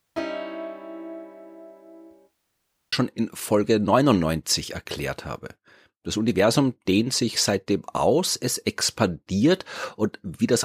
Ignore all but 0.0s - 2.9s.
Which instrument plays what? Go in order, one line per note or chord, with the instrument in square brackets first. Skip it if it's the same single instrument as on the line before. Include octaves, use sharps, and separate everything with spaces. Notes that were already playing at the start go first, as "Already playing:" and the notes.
[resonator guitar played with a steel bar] G3 C#4 D#4 [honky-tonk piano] E4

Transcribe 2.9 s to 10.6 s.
schon in Folge 99 erklärt habe. Das Universum dehnt sich seitdem aus, es expandiert und wie das